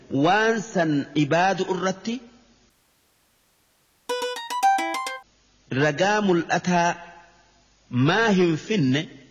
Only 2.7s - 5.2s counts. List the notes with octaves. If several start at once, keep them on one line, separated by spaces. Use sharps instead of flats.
B4
B4
A#5
B5
G5
E4
C6
C5